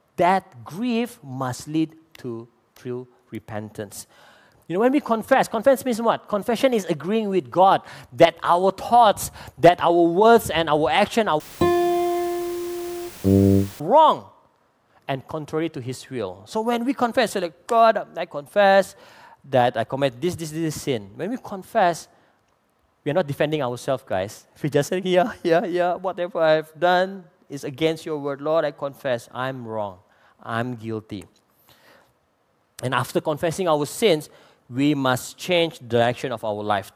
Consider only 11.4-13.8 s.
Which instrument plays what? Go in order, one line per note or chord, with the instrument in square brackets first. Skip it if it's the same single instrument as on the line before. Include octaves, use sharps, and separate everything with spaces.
[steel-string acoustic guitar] F4
[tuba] G2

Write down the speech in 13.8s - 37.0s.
wrong and contrary to His will. So when we confess, so like, God, I confess that I commit this, this, this sin. When we confess, we are not defending ourselves, guys. We just say, yeah, yeah, yeah, whatever I've done is against your word. Lord, I confess I'm wrong. I'm guilty. And after confessing our sins, we must change the direction of our life.